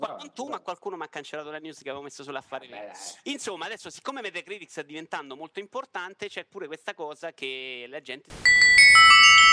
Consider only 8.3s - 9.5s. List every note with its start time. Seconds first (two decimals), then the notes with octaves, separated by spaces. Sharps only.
8.45 B6
8.62 B6
8.78 C#7
8.95 E6
9.10 D6
9.23 F7
9.38 G7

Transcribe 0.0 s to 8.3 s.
Ma non tu, ma qualcuno mi ha cancellato la news che avevo messo sull'affare. Dai. Insomma, adesso, siccome Metacritic sta diventando molto importante, c'è pure questa cosa che la gente